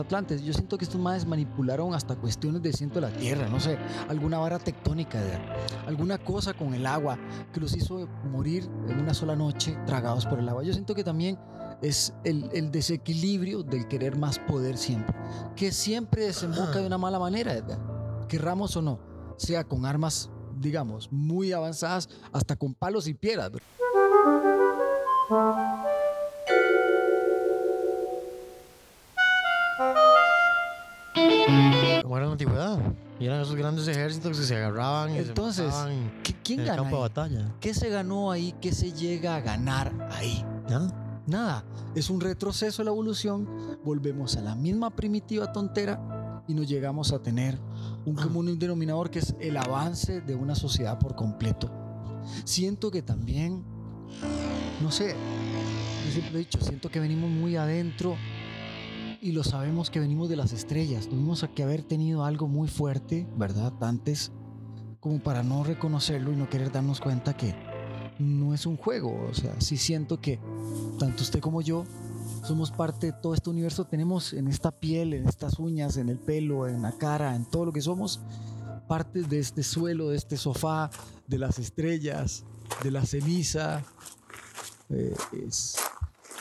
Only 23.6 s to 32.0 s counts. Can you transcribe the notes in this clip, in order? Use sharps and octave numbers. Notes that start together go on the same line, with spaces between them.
B4
G4
G#4
D4
G4
B4
C#5
C6
A3
G5
D5
F4 F#4 A4 B4 C#5 F#5
F#5
F5
C4
D#5
F5
E4
A4
C#3
B4
E4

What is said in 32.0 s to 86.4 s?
Como era en la antigüedad. Y eran esos grandes ejércitos que se agarraban y Entonces, se mataban ¿Qué- ¿Quién en el campo de batalla. ¿Qué se ganó ahí? ¿Qué se llega a ganar ahí? ¿Ya? Nada, es un retroceso de la evolución, volvemos a la misma primitiva tontera y nos llegamos a tener un común denominador que es el avance de una sociedad por completo. Siento que también, no sé, siempre lo he dicho, siento que venimos muy adentro y lo sabemos que venimos de las estrellas. Tuvimos que haber tenido algo muy fuerte, ¿verdad? Antes, como para no reconocerlo y no querer darnos cuenta que no es un juego. O sea, sí siento que tanto usted como yo somos parte de todo este universo. Tenemos en esta piel, en estas uñas, en el pelo, en la cara, en todo lo que somos, partes de este suelo, de este sofá, de las estrellas, de la ceniza. Eh, es,